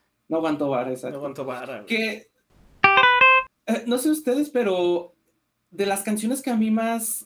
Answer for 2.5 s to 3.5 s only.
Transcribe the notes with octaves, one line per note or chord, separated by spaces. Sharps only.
G4
C5
B4
C5